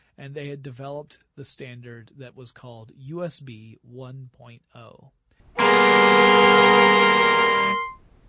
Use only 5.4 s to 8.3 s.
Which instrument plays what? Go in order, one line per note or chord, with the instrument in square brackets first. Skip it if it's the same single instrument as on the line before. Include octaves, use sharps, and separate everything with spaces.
[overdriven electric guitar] G3 A#3 [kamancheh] B3 G#4 [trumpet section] A#4 [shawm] C6